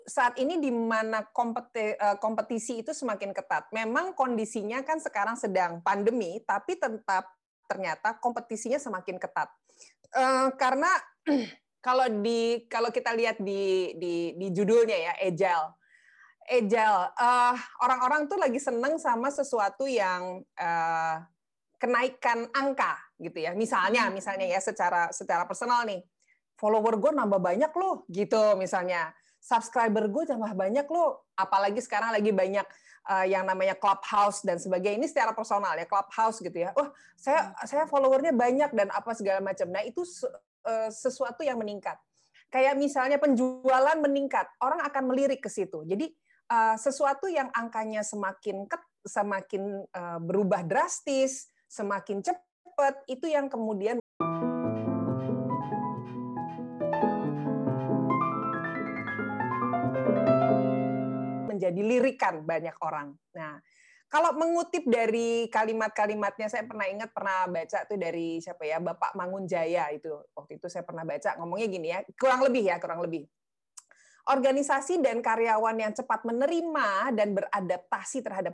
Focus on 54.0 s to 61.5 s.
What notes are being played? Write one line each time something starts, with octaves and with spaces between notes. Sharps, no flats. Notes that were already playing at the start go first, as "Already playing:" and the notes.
E3 D6
B3
A2
F3 A3 C4
C3
G#3 B3
D3 B5
G#5
G#3 B3 G#5
B5
B2
B3
E3 G#5
B3
E3 D5
A5
G#3 B3 G#5
D3
A3 C4
C3
E3 G#3 C4
E3 C6
D6
A3 C4 E6
E6
E3 G#6
A6
G#3 C4 B6
C7
A2 C7
G#6
G#3 C4 F6
G#5
B2 A5
C6
B3 D6
F5
C3
C5
G#3 B3 D5
E5
C3 E5
F5
G#3 C4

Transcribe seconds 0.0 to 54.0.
saat ini di mana kompeti, uh, kompetisi itu semakin ketat. Memang kondisinya kan sekarang sedang pandemi, tapi tetap ternyata kompetisinya semakin ketat. Uh, karena kalau di kalau kita lihat di di, di judulnya ya, agile Ejal, uh, orang-orang tuh lagi seneng sama sesuatu yang uh, kenaikan angka gitu ya. Misalnya, hmm. misalnya ya secara secara personal nih, follower gue nambah banyak loh gitu misalnya. Subscriber gue tambah banyak loh. Apalagi sekarang lagi banyak uh, yang namanya clubhouse dan sebagainya. Ini secara personal ya clubhouse gitu ya. Wah, saya hmm. saya followernya banyak dan apa segala macam. Nah itu uh, sesuatu yang meningkat. Kayak misalnya penjualan meningkat, orang akan melirik ke situ. Jadi uh, sesuatu yang angkanya semakin ke, semakin uh, berubah drastis, semakin cepat, itu yang kemudian